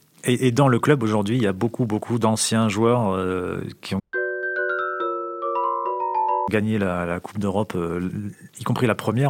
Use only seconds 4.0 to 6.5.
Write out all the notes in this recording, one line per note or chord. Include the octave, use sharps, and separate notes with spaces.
F#4 B4 D5 G6
G6
F#4 B4 D5 F#6
F6
E6
F4 A#4 C#5 E6
F4 A#4 C#5 D6
B5
C6
F#4 B4 D5 B5
A#5
A5
F#4 B4 D5 B5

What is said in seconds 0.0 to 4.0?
Et, dans le club aujourd'hui, il y a beaucoup, beaucoup d'anciens joueurs euh, qui ont